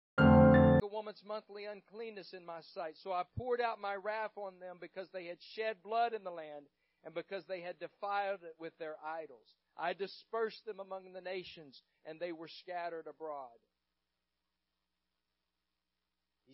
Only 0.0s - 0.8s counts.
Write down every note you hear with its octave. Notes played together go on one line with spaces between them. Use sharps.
F2 D3 A3 C4 F6
A6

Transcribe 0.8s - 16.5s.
a woman's monthly uncleanness in my sight. So I poured out my wrath on them because they had shed blood in the land and because they had defiled it with their idols. I dispersed them among the nations and they were scattered abroad. He